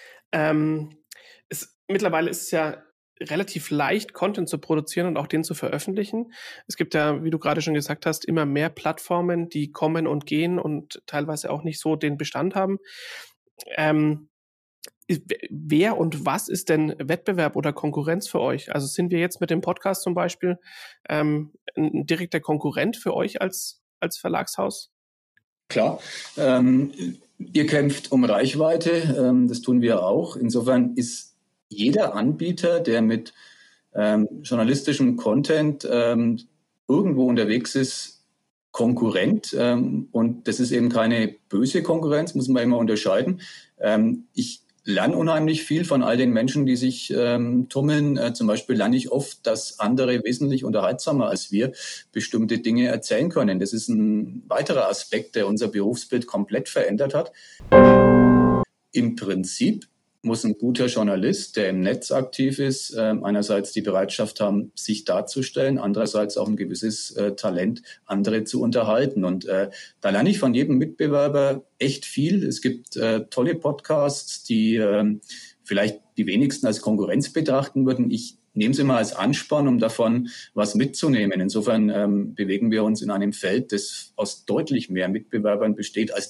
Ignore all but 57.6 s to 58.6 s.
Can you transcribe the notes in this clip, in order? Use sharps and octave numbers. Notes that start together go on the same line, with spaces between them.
B1 B2 G3 C5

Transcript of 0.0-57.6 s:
Ähm, es, mittlerweile ist es ja relativ leicht, Content zu produzieren und auch den zu veröffentlichen. Es gibt ja, wie du gerade schon gesagt hast, immer mehr Plattformen, die kommen und gehen und teilweise auch nicht so den Bestand haben. Ähm, wer und was ist denn Wettbewerb oder Konkurrenz für euch? Also sind wir jetzt mit dem Podcast zum Beispiel ähm, ein direkter Konkurrent für euch als, als Verlagshaus? Klar. Ähm, ihr kämpft um Reichweite, ähm, das tun wir auch. Insofern ist jeder Anbieter, der mit ähm, journalistischem Content ähm, irgendwo unterwegs ist, Konkurrent. Ähm, und das ist eben keine böse Konkurrenz, muss man immer unterscheiden. Ähm, ich lerne unheimlich viel von all den Menschen, die sich ähm, tummeln. Äh, zum Beispiel lerne ich oft, dass andere wesentlich unterhaltsamer als wir bestimmte Dinge erzählen können. Das ist ein weiterer Aspekt, der unser Berufsbild komplett verändert hat.